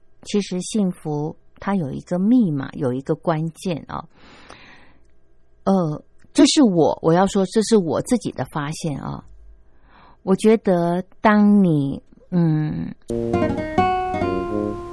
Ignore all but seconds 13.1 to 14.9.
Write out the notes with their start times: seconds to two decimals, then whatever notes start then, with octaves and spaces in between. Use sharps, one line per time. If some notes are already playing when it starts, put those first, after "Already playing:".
Already playing: A#2
13.33 F4
13.42 D#4
13.49 C#4
13.57 D#4
13.78 F#4
14.14 D#4
14.21 F#2 F4
14.49 G#2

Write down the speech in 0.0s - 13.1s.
其实幸福它有一个密码，有一个关键啊。呃，这是我我要说，这是我自己的发现啊。我觉得，当你嗯